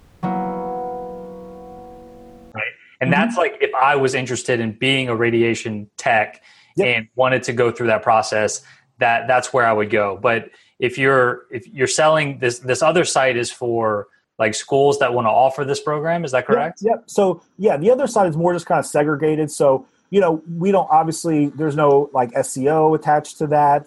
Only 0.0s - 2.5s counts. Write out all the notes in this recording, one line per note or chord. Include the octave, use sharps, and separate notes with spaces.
F#3 A#3 B3 E4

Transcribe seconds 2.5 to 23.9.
Right. And mm-hmm. that's like if I was interested in being a radiation tech yep. and wanted to go through that process, that that's where I would go. But if you're if you're selling this this other site is for like schools that want to offer this program, is that correct? Yep. yep. So yeah, the other side is more just kind of segregated. So you know, we don't obviously there's no like SEO attached to that.